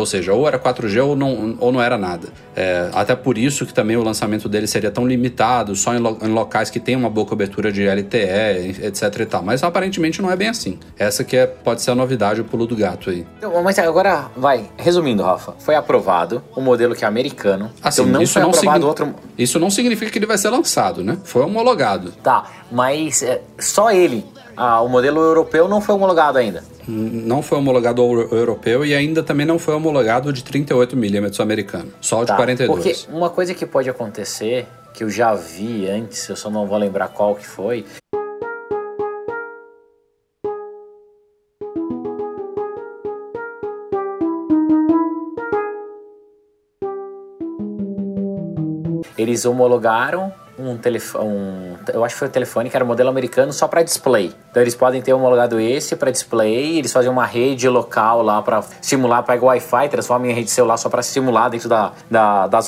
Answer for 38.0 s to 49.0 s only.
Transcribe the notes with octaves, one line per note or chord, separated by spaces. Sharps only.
G#4
A#4
G#4
G#4
A#4
G#4
G#4
E4
B3
G#4
G#4
G4
G#4
A#4
G#4
A#4
G#4
G4
E4
D#4
D#4
E4
A#4
G#4
G4
E4
G#3
G3
G3
G3
E3
D#3
E3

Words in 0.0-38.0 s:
Ou seja, ou era 4G ou não, ou não era nada. É, até por isso que também o lançamento dele seria tão limitado, só em, lo- em locais que tem uma boa cobertura de LTE, etc e tal. Mas aparentemente não é bem assim. Essa que é, pode ser a novidade, o pulo do gato aí. Então, Mas agora, vai, resumindo, Rafa, foi aprovado o modelo que é americano. Assim, então não isso foi não aprovado outro. Isso não significa que ele vai ser lançado, né? Foi homologado. Tá, mas é, só ele. Ah, o modelo europeu não foi homologado ainda. N- Não foi homologado ao euro- europeu e ainda também não foi homologado de 38mm americano. Só o de Tá, 42. Porque uma coisa que pode acontecer, que eu já vi antes, eu só não vou lembrar qual que foi,